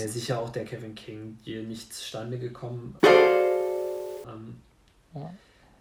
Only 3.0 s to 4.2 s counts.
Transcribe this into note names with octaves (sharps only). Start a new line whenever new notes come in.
F#4 G#4 A4 C5 D5 F5